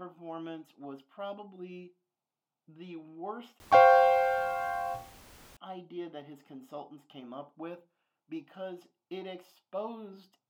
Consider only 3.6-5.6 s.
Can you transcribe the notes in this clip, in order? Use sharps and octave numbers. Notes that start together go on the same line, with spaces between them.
C5 F5 G5 C#6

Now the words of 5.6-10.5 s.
idea that his consultants came up with because it exposed